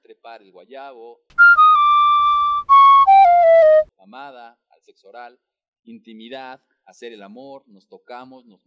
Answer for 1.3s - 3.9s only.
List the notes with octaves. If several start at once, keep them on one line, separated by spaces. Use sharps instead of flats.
F6
D#6
D6
C#6
G5
F5
E5
D#5